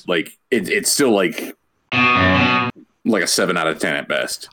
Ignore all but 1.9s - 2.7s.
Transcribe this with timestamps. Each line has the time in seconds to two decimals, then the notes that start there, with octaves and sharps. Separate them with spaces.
1.93 B2
2.16 F#2
2.34 B2